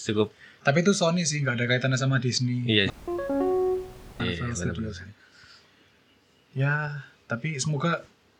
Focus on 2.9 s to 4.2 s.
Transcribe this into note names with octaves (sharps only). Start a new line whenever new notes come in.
F4
C#5
C#4
F#4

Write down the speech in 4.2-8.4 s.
Marvel iya, Studios benar-benar. sih. ya tapi semoga